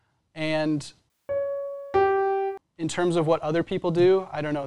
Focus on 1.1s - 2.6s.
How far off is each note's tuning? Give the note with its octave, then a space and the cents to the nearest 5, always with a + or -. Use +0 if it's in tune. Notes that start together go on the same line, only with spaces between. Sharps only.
C#5 +15
G4 -10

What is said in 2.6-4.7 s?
in terms of what other people do, I don't know.